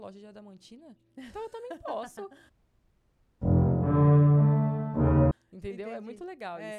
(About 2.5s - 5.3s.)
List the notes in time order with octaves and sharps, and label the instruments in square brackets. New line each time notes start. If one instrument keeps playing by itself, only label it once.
[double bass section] F1 B1
D3
A3
D#2 C#3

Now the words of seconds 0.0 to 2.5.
loja de Adamantina? Então eu também posso".